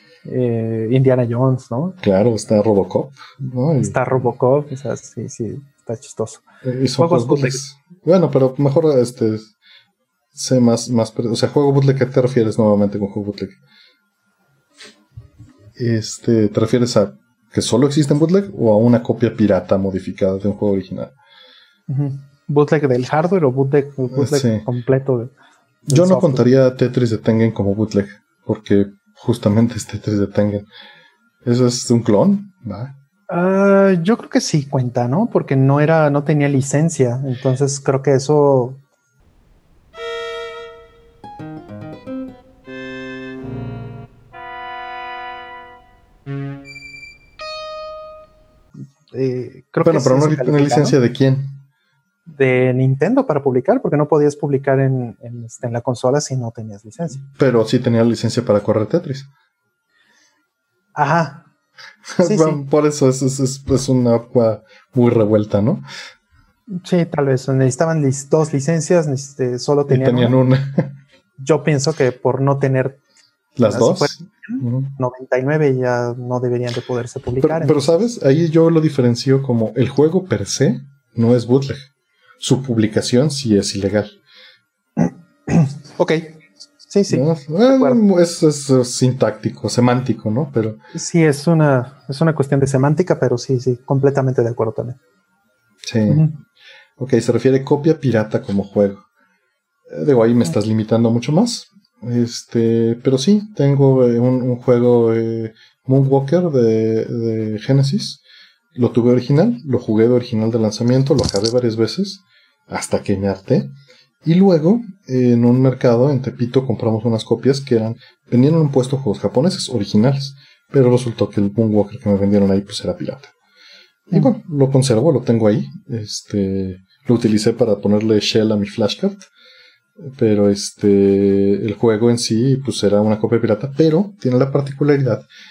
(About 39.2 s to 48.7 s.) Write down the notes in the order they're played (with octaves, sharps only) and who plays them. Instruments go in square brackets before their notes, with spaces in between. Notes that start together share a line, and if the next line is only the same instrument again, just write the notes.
[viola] A#4 E5
[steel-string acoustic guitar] G#5
D#3
F4
G#2
D#3
B4
C4
B3
[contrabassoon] C3 [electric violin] C5 A6
[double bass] A#1 C#3 [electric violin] A#3
[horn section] B3 F4 B5
[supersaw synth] C#3
D7
[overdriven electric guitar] D#5